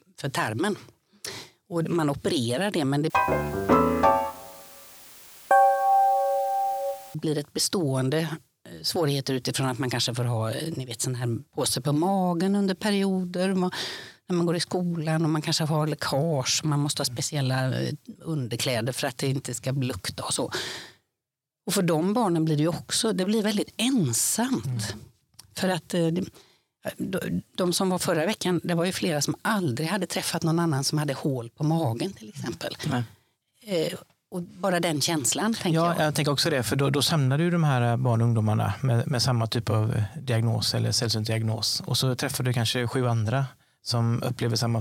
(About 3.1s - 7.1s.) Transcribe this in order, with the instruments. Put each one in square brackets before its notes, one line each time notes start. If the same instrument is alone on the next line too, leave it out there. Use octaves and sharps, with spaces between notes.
[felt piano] G5 B5 C6 G6 D#7
D2 C5
G2
E2 C#4 A4 B5 C6 E6
C#5 E5 G5 A5 D6
[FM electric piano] C#5 G5